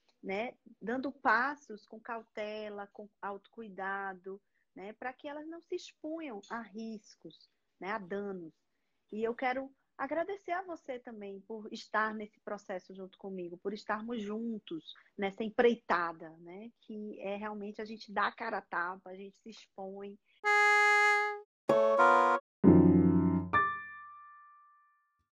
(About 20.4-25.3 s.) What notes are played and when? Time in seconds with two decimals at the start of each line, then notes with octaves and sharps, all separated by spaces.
20.46 G#4
21.69 A3 C#5
21.98 B3 F4 A#4
22.64 F#2 D#3 F3
23.53 D6 A6